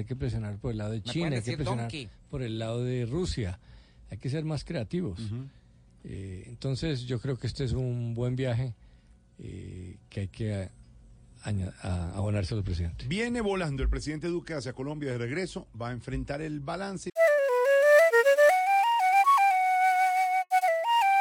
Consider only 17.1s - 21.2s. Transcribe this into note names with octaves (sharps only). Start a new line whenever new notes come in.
E5
D5
C#5
B4
C#5
D5
E5
A#4
C#5
D5
F#5
G5
A#5
F#5
G5
C#6
G5
F#5
F#5
F#5
E5
A#5
G5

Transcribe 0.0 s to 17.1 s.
hay que presionar por el lado de China, hay que presionar donkey. por el lado de Rusia, hay que ser más creativos. Eh, entonces yo creo que este es un buen viaje eh, que hay que a- abonarse al presidente. Viene volando el presidente Duque hacia Colombia de regreso, va a enfrentar el balance